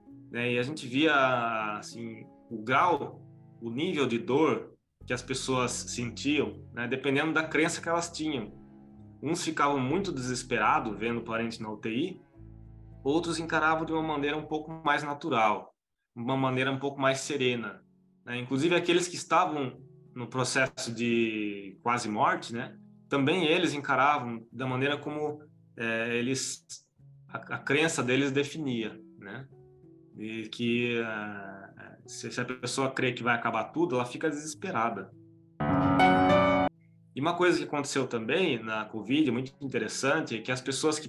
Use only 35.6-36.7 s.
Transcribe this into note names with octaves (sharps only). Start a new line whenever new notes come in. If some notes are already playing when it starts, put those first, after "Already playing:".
Already playing: D2
F#2
F#2
F#3 F#5
F#2
F#2 D5